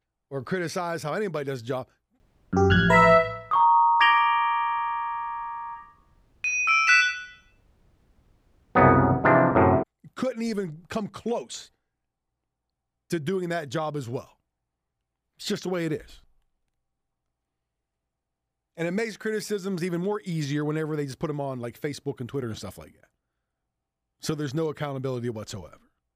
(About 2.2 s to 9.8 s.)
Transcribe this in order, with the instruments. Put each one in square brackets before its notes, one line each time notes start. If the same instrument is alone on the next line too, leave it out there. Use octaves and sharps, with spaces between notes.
[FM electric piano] F#2 G4
[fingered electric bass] A1 F3 [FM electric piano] F6 F#6 G#6
[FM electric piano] B4 A#5 [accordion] E5
[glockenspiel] A#5 C#6 D#6
D6 G#6 A#6 D7 F7 G7
[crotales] D#7
E6 D7
F#6 B6 E7
[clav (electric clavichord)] C2 F#2 C#3 A#3 B3
G#2 C3 E3 F3 D4
F#2 A2 C3